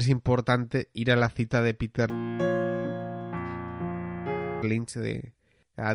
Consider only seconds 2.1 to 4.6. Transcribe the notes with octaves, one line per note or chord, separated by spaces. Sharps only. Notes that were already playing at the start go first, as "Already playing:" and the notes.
Already playing: A#2 F3
F3 C#5
A#2
F2
F3
C#3 G#4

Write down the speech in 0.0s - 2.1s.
es importante ir a la cita de Peter